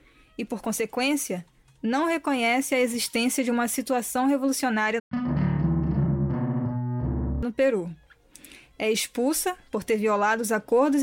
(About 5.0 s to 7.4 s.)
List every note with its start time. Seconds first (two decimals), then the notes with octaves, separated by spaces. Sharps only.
5.13 B3
5.25 D2
5.36 F#3
5.59 D2 E3
5.83 E3
5.91 F#3
5.95 C#3 E3
6.29 B2 B3
6.65 B2
7.00 C#2